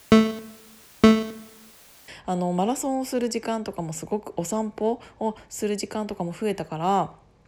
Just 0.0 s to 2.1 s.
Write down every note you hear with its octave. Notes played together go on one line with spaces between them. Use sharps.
A3
A3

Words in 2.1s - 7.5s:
あのマラソンをする時間とかもすごくお散歩をする時間とかも増えたから。